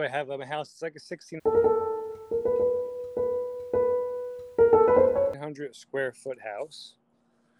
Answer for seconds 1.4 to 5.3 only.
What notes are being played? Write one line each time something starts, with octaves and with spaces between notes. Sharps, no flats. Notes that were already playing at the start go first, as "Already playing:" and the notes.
A4
A#4
A4
A#4
B4
B4
B4
B4
A#4
A4
B4
C5
C#5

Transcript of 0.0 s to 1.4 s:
I have um, a house. It's like a sixteen